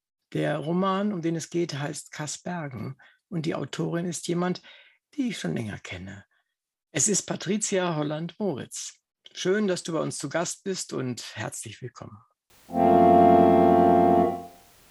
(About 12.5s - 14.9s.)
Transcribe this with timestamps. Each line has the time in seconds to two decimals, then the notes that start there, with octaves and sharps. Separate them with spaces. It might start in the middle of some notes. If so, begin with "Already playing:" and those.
12.71 F#2 F3 A3 A#3 C4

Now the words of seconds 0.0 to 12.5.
Der Roman, um den es geht, heißt Kasbergen und die Autorin ist jemand, die ich schon länger kenne. Es ist Patricia Holland-Moritz. Schön, dass du bei uns zu Gast bist und herzlich willkommen.